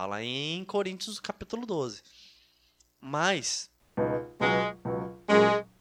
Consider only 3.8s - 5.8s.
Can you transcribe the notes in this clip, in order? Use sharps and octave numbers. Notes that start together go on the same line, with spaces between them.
C#2 B2 G#3 D#4
C#2 B2 F#3 G#3
C#2 B2 F#3
A#2 F#3 G#3 C#4